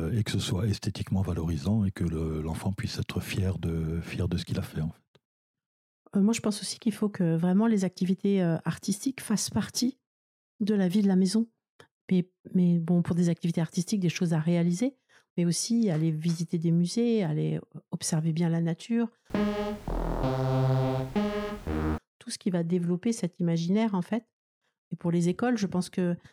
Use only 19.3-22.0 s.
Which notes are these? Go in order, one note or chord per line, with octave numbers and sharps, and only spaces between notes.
G#3
E1
C3
G#3
D#2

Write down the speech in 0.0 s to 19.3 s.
que ce soit esthétiquement valorisant et que l'enfant puisse être fier de, ce qu'il a fait. Euh, moi, je pense aussi qu'il faut que vraiment les activités euh, artistiques fassent partie de la vie de la maison. mais, mais bon, pour des activités artistiques, des choses à réaliser, mais aussi aller visiter des musées, aller observer bien la nature,